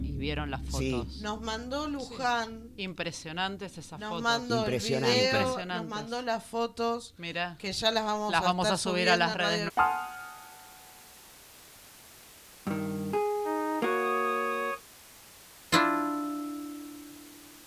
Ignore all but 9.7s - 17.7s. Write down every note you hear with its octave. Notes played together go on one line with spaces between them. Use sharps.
F#5 G#5 A5 C6 D#6 F6
G2 D#3
G#4
D#4
A#3 F#4 C#5 D#6
D4 E4 F4